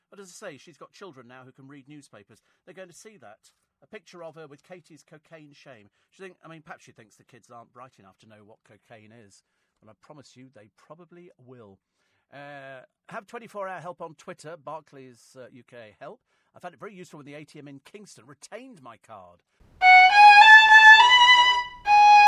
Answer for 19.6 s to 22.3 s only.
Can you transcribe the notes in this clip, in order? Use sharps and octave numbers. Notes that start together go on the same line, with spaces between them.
F#5
G#5
A5
A5
B5
G#5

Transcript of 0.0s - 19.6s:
But as I say, she's got children now who can read newspapers. They're going to see that. A picture of her with Katie's cocaine shame. She think, I mean, perhaps she thinks the kids aren't bright enough to know what cocaine is. But I promise you, they probably will. Uh, have 24 hour help on Twitter, Barclays uh, UK help. I found it very useful when the ATM in Kingston retained my card.